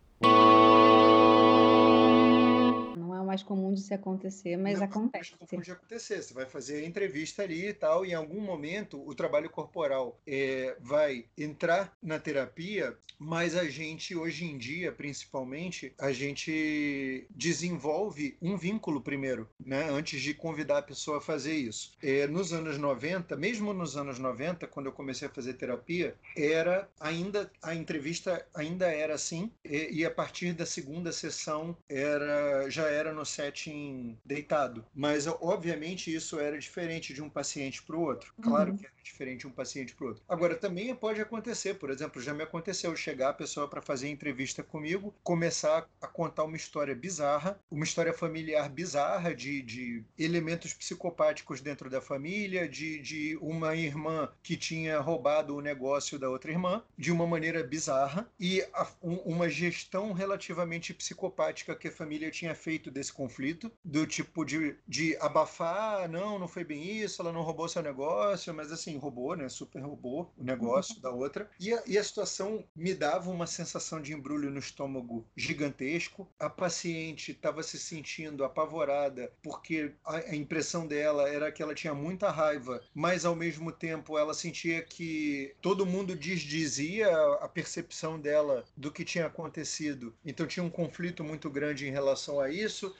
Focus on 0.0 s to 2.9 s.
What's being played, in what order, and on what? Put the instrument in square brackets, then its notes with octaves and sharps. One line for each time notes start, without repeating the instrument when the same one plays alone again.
[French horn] A2 [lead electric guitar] B3 [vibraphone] C#6